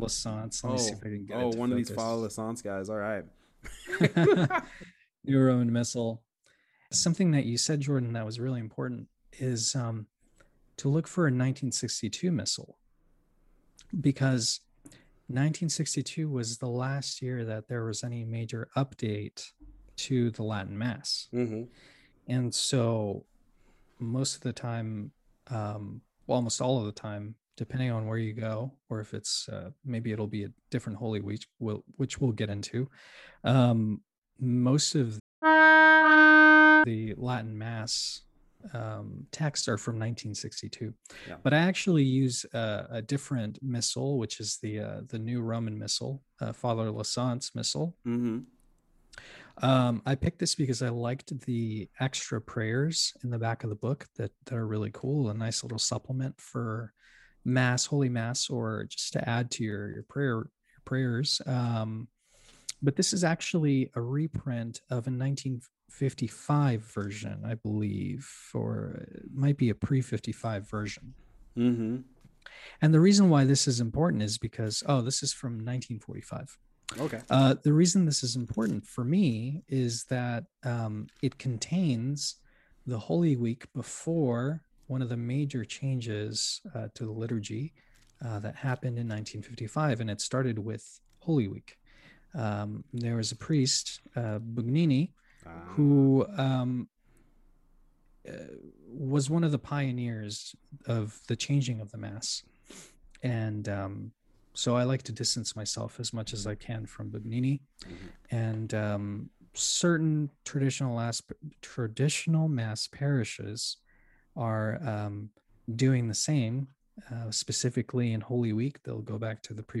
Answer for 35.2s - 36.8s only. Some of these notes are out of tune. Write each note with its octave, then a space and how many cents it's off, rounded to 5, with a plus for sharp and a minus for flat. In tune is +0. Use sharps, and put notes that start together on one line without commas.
D#4 +20
D#4 -15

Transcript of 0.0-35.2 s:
Lassance. Let oh, me see if I can get Oh, one focus. of these Father Lassance guys. All right. New Roman Missal. Something that you said, Jordan, that was really important is um to look for a 1962 missal because 1962 was the last year that there was any major update to the Latin Mass. Mm-hmm. And so most of the time, um, well, almost all of the time, depending on where you go, or if it's uh, maybe it'll be a different Holy Week, we'll, which we'll get into. Um, most of